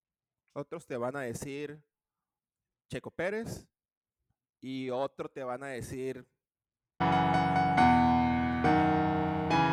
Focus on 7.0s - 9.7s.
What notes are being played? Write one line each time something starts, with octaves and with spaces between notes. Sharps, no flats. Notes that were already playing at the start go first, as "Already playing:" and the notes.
Already playing: F#2 C#3 E3 F#5
F#5
F#5
F#5
E2 B2 F#5
F#2 D#3 F#5
C#3 E3 G#5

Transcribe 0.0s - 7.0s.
otros te van a decir Checo Pérez y otro te van a decir,